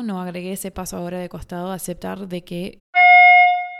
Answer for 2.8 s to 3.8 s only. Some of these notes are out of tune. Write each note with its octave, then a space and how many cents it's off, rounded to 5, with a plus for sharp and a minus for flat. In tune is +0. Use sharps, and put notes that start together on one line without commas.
F5 +45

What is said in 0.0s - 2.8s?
no agregué ese paso ahora de costado, aceptar de que